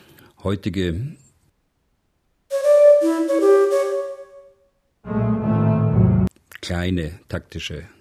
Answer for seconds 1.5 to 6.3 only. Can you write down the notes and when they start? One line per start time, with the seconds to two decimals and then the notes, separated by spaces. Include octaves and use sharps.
2.52 C#5
2.64 D5
3.02 E4
3.28 C#5
3.41 G4
3.71 C#5
5.06 B1 A#2 G#3 A3
5.39 A1 F2 A#2 D#3 A3
5.88 A#1 E2 A2 C3 F#3